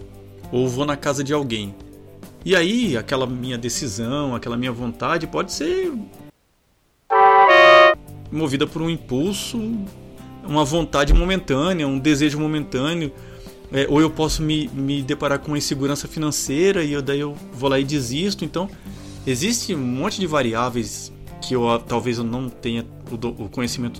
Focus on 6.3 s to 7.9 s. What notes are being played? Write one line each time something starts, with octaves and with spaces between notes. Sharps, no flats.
G4 A4 C#5 G5 B5
F4 F#4 C#5 D#5